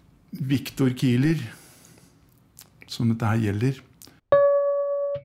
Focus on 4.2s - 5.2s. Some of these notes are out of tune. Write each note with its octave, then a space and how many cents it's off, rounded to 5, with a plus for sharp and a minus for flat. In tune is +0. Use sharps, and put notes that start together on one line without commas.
C#5 +40